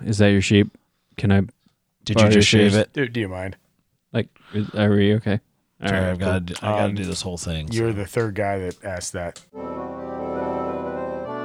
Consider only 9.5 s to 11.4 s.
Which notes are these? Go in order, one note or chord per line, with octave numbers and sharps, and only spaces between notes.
E2 B2 G3 C4 A4
F#4
G4
A4
B4
A4
B4
B4
C5
B2 A3 D4 D5